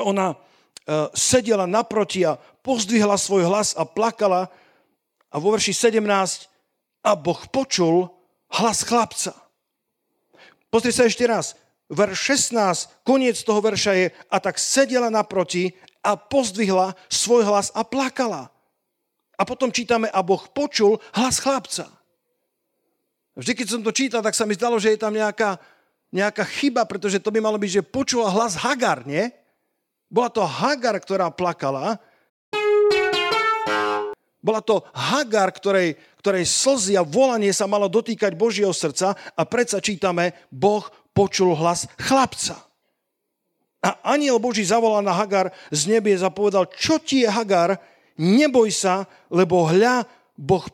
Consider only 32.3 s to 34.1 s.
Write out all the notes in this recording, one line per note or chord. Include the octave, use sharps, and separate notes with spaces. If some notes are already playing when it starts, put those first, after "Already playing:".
G#4
F#4
F4
A4
G#2